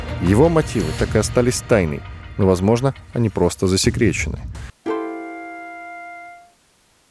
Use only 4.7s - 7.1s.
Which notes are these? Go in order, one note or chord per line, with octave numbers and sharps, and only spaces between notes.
E4 G4 A4 C5 F5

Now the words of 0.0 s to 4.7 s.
Его мотивы так и остались тайной, но, возможно, они просто засекречены.